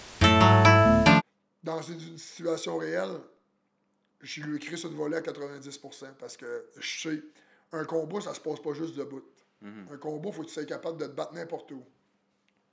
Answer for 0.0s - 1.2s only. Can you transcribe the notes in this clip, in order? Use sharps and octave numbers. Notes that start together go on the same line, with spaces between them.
F#2 A2 A3 A4
G#2 F#3
E4
D#1 A3 B3
D#3 F3 A3 C#4 D4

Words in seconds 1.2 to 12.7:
dans une, une situation réelle, je lui écris une volée à 90% parce que je sais, un combat, ça se passe pas juste debout. Un combat, faut que tu sois capable de te battre n'importe où.